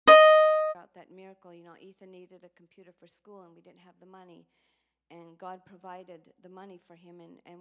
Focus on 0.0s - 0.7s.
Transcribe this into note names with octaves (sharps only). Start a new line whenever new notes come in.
D#5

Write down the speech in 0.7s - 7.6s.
out that miracle. You know, Ethan needed a computer for school and we didn't have the money. And God provided the money for him, and, and